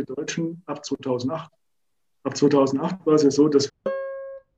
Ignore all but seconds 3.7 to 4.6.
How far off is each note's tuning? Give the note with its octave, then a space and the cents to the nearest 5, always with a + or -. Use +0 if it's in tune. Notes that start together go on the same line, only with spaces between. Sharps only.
C#5 -40